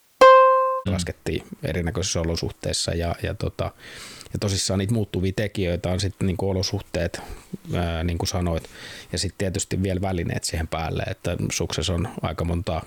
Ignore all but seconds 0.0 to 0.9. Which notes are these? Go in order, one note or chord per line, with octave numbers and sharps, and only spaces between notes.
C5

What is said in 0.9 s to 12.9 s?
mm. laskettiin erinäköisissä olosuhteissa ja, ja tota, ja tosissaan niitä muuttuvia tekijöitä on sitten niin olosuhteet, ää, niin kuin sanoit, ja sitten tietysti vielä välineet siihen päälle, että sukses on aika monta